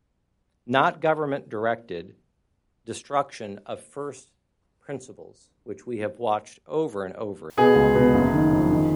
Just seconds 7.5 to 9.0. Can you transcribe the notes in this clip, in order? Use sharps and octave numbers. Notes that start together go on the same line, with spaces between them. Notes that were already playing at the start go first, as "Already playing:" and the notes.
B2 G#4
C#2
B2
F#1
D#3
F2
D#3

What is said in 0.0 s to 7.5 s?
Not government directed destruction of first principles, which we have watched over and over